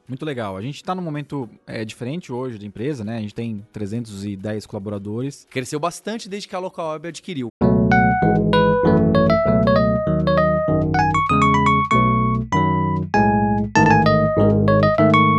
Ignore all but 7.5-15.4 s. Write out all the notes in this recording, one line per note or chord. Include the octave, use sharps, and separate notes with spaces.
C#2 B2 F#3 A3
F#5
G#1 G#2 E3 G#3
B4
G#1 F#2 E3 A3
C#5
E5
C#2 B2 F#3 A3
C#5
D#5
D#2 D#3 F#3
C#5
D#5
G#1 F#2 D#3
F#5
G#5
C#6
E2 C#3 G#3 D#6
C#6
B5
C#6
B1 B2 A3 C#6
F#2 D#3 F#3 B5
B1 A2 G#3 G#5
A1 G#2 D#3 A3 A5
A5
G#5
D#5
G#1 G#2 D#3 G#3
C#5
D#5
G#2 D#3 A3 E5
C#6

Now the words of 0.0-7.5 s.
Muito legal. A gente está num momento é, diferente hoje da empresa, né? A gente tem 310 colaboradores. Cresceu bastante desde que a Local Web adquiriu.